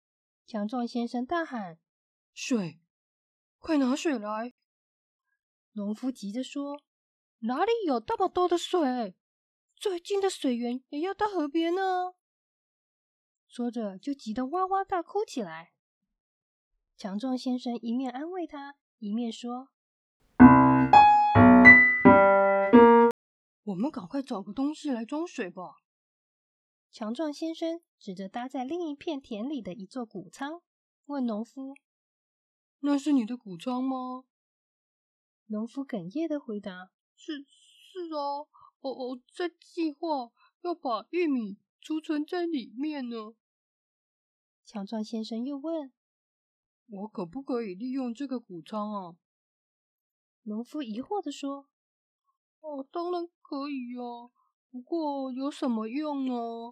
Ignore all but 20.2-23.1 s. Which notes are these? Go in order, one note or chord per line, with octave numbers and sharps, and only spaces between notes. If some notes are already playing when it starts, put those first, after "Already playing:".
C2
G#5
B1
B6
G3
A#3